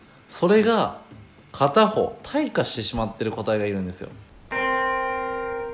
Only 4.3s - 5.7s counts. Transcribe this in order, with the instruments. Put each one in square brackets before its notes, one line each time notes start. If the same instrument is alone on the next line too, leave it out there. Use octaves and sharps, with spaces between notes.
[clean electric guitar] C4 [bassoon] A#4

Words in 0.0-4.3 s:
それが片方退化してしまってる個体がいるんですよ。